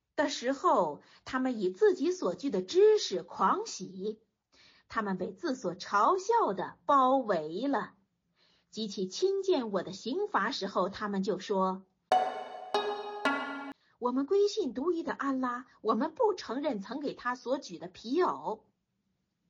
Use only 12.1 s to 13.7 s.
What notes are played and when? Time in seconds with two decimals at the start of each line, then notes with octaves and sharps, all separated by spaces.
12.12 F#5
12.74 G#4
13.25 C#4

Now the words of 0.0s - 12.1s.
的时候，他们以自己所具的知识狂喜，他们被自所嘲笑的包围了。及其亲见我的刑罚时候，他们就说